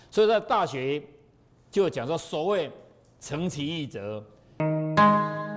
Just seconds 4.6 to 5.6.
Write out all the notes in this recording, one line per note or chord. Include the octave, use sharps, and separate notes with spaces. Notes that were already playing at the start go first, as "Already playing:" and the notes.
Already playing: D#3
G#3